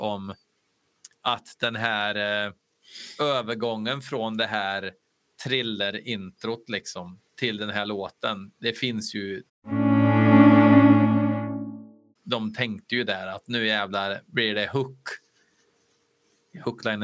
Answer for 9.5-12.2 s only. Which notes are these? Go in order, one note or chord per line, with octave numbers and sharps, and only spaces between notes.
A2 C#4 D4